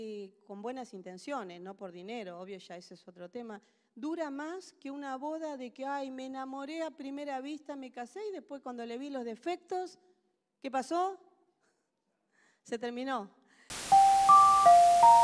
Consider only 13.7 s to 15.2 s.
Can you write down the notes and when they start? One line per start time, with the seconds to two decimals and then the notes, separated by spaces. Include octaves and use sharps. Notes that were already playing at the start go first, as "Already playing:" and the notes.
13.92 G5
14.29 D6
14.66 F5
15.03 A#5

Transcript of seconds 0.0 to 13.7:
con buenas intenciones, no por dinero, obvio ya ese es otro tema, dura más que una boda de que, ay, me enamoré a primera vista, me casé y después cuando le vi los defectos, ¿Qué pasó? Se terminó.